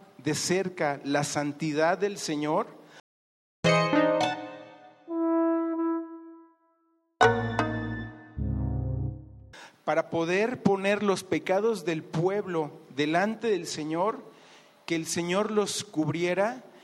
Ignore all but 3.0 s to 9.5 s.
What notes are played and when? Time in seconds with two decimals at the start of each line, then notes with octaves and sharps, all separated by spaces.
3.64 E3 G#4 C5 D#5 C#7
3.93 D4 D#4
4.21 F#5 A5
5.09 E4
5.77 E4
7.21 A1 A#2 A#4 C#5 F#5 A6
7.59 D#4
8.36 C#2 G#2 C3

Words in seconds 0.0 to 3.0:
de cerca la santidad del Señor,